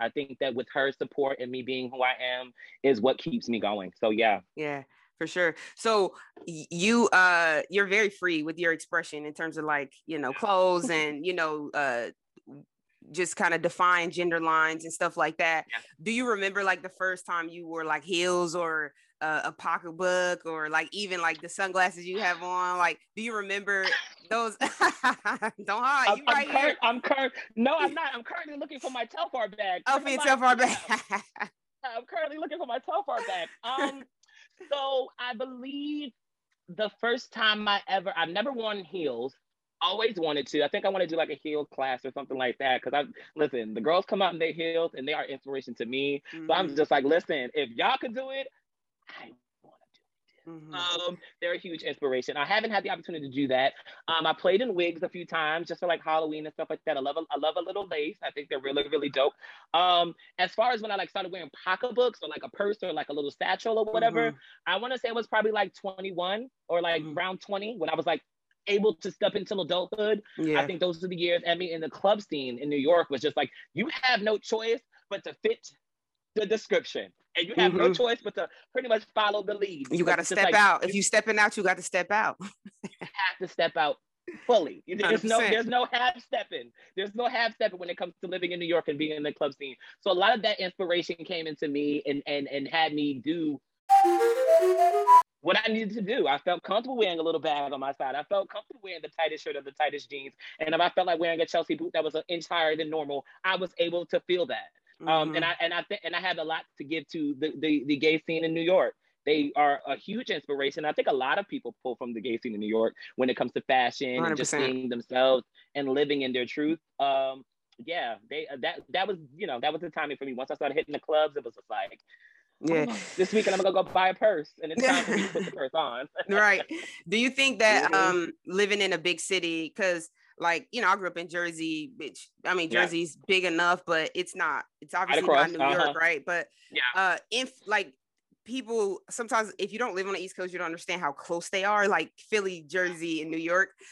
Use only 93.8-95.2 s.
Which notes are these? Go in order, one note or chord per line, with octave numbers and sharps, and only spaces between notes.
G5
F4
A#4
C5
E5
F#4
F5
G#4
B5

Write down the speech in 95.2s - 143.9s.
what I needed to do. I felt comfortable wearing a little bag on my side. I felt comfortable wearing the tightest shirt or the tightest jeans. And if I felt like wearing a Chelsea boot that was an inch higher than normal, I was able to feel that. Um, mm-hmm. Um, and I and I think and I had a lot to give to the, the the gay scene in New York. They are a huge inspiration. I think a lot of people pull from the gay scene in New York when it comes to fashion 100%. and just being themselves and living in their truth. Um, yeah, they that that was you know that was the timing for me. Once I started hitting the clubs, it was just like yeah. this weekend I'm gonna go buy a purse and it's time for me to put the purse on. right. Do you think that um living in a big city, because like you know, I grew up in Jersey, which I mean Jersey's yeah. big enough, but it's not. It's obviously not New uh-huh. York, right? But yeah, uh, if like people sometimes if you don't live on the East Coast, you don't understand how close they are, like Philly, Jersey, and New York.